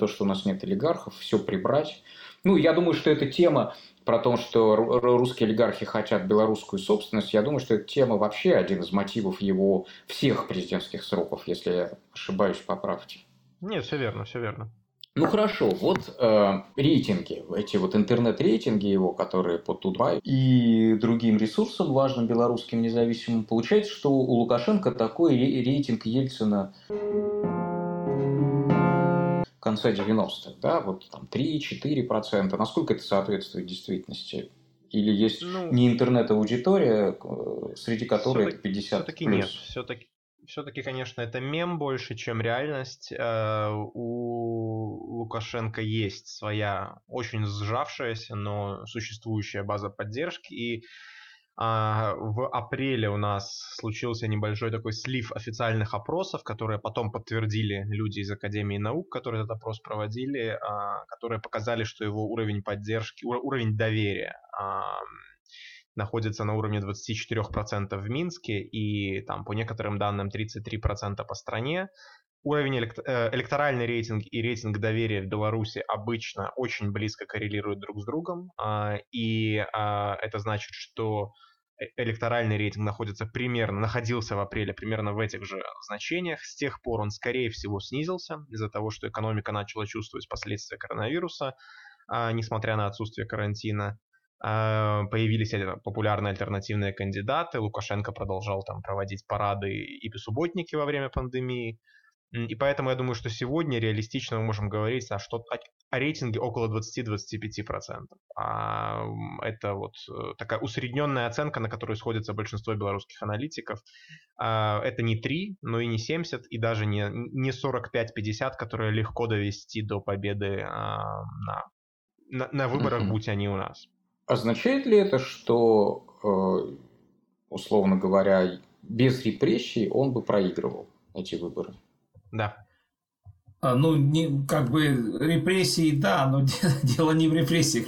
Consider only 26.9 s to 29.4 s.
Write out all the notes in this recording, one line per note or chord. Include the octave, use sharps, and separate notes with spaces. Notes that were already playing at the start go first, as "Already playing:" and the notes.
Already playing: G#3
G#3
F3
C#3
D3
F3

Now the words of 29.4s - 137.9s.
конца 90-х, да, вот там 3-4%. Насколько это соответствует действительности? Или есть ну, не интернет-аудитория, э, среди которой это 50 Все-таки нет, все-таки все-таки, конечно, это мем больше, чем реальность. Э, у Лукашенко есть своя очень сжавшаяся, но существующая база поддержки. И а, в апреле у нас случился небольшой такой слив официальных опросов, которые потом подтвердили люди из Академии наук, которые этот опрос проводили, а, которые показали, что его уровень поддержки, уровень доверия находится на уровне 24% в Минске и там по некоторым данным 33% по стране. Уровень. Э, электоральный рейтинг и рейтинг доверия в Беларуси обычно очень близко коррелируют друг с другом, а, и а, это значит, что э, электоральный рейтинг находится примерно, находился в апреле примерно в этих же значениях. С тех пор он, скорее всего, снизился из-за того, что экономика начала чувствовать последствия коронавируса, а, несмотря на отсутствие карантина. А, появились популярные альтернативные кандидаты, Лукашенко продолжал там проводить парады и субботники во время пандемии. И поэтому я думаю, что сегодня реалистично мы можем говорить о, что, о рейтинге около 20-25%. А это вот э, такая усредненная оценка, на которую сходится большинство белорусских аналитиков. А, это не 3, но и не 70, и даже не, не 45-50, которые легко довести до победы а, на, на, на выборах, будь они у нас. Означает ли это, что, э, условно говоря, без репрессий он бы проигрывал эти выборы? Да. А, ну, не, как бы репрессии, да, но дело не в репрессиях.